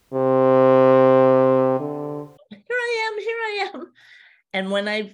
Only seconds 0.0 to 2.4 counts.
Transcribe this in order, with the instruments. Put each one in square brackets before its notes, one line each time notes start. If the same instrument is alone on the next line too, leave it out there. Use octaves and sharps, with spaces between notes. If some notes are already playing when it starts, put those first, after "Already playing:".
[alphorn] C3
D3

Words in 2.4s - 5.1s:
here I am, here I am. And when I